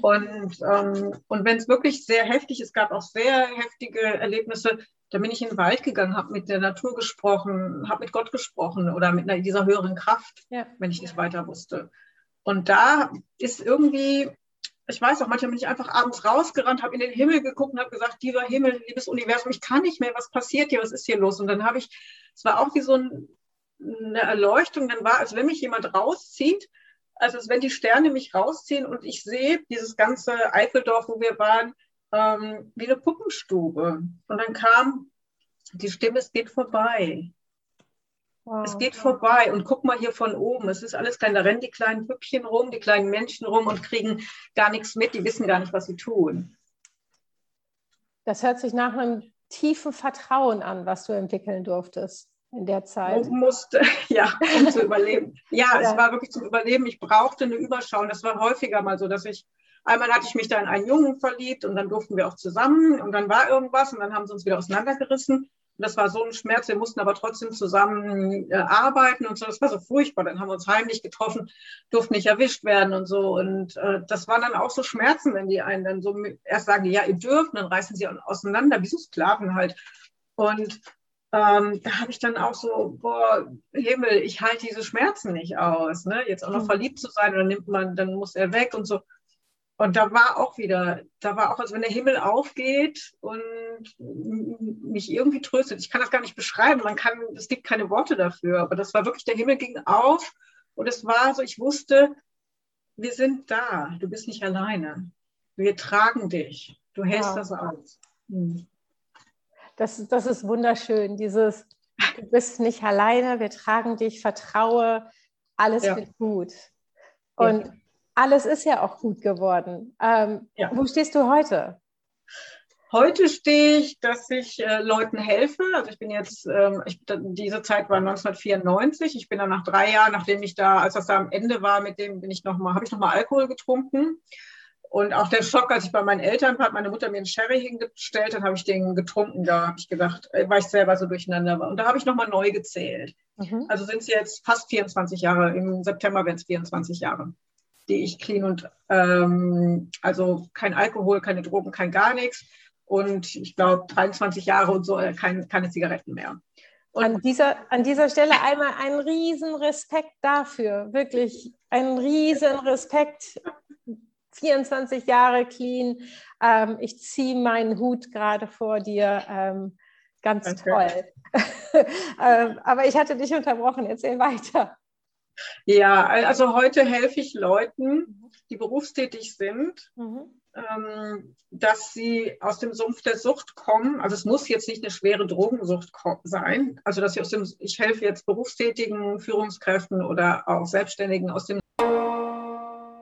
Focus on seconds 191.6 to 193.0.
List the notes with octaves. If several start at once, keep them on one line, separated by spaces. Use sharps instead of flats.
A#3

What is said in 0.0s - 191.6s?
Und, ähm, und wenn es wirklich sehr heftig ist, gab auch sehr heftige Erlebnisse, da bin ich in den Wald gegangen, habe mit der Natur gesprochen, habe mit Gott gesprochen oder mit einer, dieser höheren Kraft, ja. wenn ich nicht weiter wusste. Und da ist irgendwie ich weiß auch, manchmal bin ich einfach abends rausgerannt, habe in den Himmel geguckt und habe gesagt, lieber Himmel, liebes Universum, ich kann nicht mehr, was passiert hier, was ist hier los? Und dann habe ich, es war auch wie so ein, eine Erleuchtung, dann war, als wenn mich jemand rauszieht, also als wenn die Sterne mich rausziehen und ich sehe dieses ganze Eifeldorf, wo wir waren, ähm, wie eine Puppenstube. Und dann kam die Stimme, es geht vorbei. Wow. Es geht vorbei und guck mal hier von oben. Es ist alles klein. Da rennen die kleinen Püppchen rum, die kleinen Menschen rum und kriegen gar nichts mit. Die wissen gar nicht, was sie tun. Das hört sich nach einem tiefen Vertrauen an, was du entwickeln durftest in der Zeit. Ich musste, ja, um zu überleben. Ja, ja, es war wirklich zum Überleben. Ich brauchte eine Überschau. Und das war häufiger mal so, dass ich, einmal hatte ich mich da in einen Jungen verliebt und dann durften wir auch zusammen und dann war irgendwas und dann haben sie uns wieder auseinandergerissen. Und das war so ein Schmerz, wir mussten aber trotzdem zusammen äh, arbeiten und so. Das war so furchtbar. Dann haben wir uns heimlich getroffen, durften nicht erwischt werden und so. Und äh, das waren dann auch so Schmerzen, wenn die einen dann so erst sagen, ja, ihr dürft, dann reißen sie auseinander, wie so Sklaven halt. Und ähm, da habe ich dann auch so, boah, Himmel, ich halte diese Schmerzen nicht aus. Ne? Jetzt auch noch mhm. verliebt zu sein, dann nimmt man, dann muss er weg und so. Und da war auch wieder, da war auch, als wenn der Himmel aufgeht und mich irgendwie tröstet. Ich kann das gar nicht beschreiben, man kann, es gibt keine Worte dafür, aber das war wirklich, der Himmel ging auf und es war so, ich wusste, wir sind da, du bist nicht alleine. Wir tragen dich, du hältst ja. das aus. Hm. Das, das ist wunderschön, dieses, du bist nicht alleine, wir tragen dich, vertraue, alles ja. wird gut. Und ja alles ist ja auch gut geworden. Ähm, ja. Wo stehst du heute? Heute stehe ich, dass ich äh, Leuten helfe. Also ich bin jetzt, ähm, ich, diese Zeit war 1994. Ich bin dann nach drei Jahren, nachdem ich da, als das da am Ende war, mit dem bin ich noch mal, habe ich nochmal Alkohol getrunken. Und auch der Schock, als ich bei meinen Eltern war, hat meine Mutter mir einen Sherry hingestellt, dann habe ich den getrunken. Da habe ich gedacht, äh, weil ich selber so durcheinander war. Und da habe ich nochmal neu gezählt. Mhm. Also sind es jetzt fast 24 Jahre. Im September werden es 24 Jahre die ich clean und ähm, also kein Alkohol, keine Drogen, kein gar nichts. Und ich glaube 23 Jahre und so, äh, kein, keine Zigaretten mehr. Und an dieser, an dieser Stelle einmal einen riesen Respekt dafür, wirklich einen riesen Respekt. 24 Jahre clean. Ähm, ich ziehe meinen Hut gerade vor dir. Ähm, ganz Danke. toll. ähm, aber ich hatte dich unterbrochen. Erzähl weiter. Ja, also heute helfe ich Leuten, die berufstätig sind, mhm. ähm, dass sie aus dem Sumpf der Sucht kommen. Also es muss jetzt nicht eine schwere Drogensucht sein. Also dass ich aus dem, ich helfe jetzt berufstätigen Führungskräften oder auch Selbstständigen aus dem